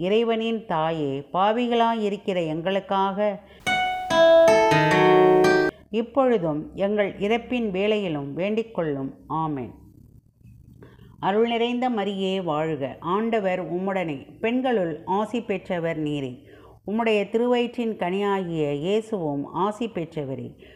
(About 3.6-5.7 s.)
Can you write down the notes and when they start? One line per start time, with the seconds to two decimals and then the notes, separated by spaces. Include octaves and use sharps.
3.67 F#5
4.10 E4
4.48 A4
4.71 D#3
4.91 F#3
5.44 G4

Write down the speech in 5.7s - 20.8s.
இப்பொழுதும் எங்கள் இறப்பின் வேளையிலும் வேண்டிக்கொள்ளும். ஆமேன். அருள் நிறைந்த மரியே வாழ்க. ஆண்டவர் உம்முடனே. பெண்களுள் ஆசி பெற்றவர் நீரே. உம்முடைய திருவயிற்றின் கனியாகிய இயேசுவும் ஆசி பெற்றவரே.